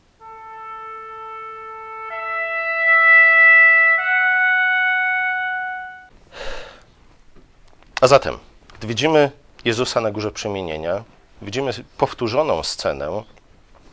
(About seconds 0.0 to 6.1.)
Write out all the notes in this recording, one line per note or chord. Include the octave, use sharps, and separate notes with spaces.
A4
E5
F#5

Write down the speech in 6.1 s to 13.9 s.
A zatem, gdy widzimy Jezusa na górze przemienienia, widzimy powtórzoną scenę,